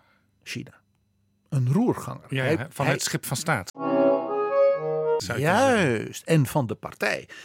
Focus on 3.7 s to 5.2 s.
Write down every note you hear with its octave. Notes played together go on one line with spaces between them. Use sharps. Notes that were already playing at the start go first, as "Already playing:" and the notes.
C3 E3 C#4
G#4
C#5
D#3
A#4